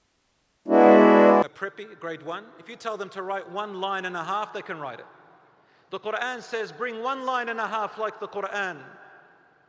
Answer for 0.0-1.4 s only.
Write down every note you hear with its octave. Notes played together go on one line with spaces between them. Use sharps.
G#3 B3 D4 E4 F#4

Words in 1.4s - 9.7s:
a preppy, grade one. If you tell them to write one line and a half, they can write it. The Quran says, bring one line and a half like the Quran.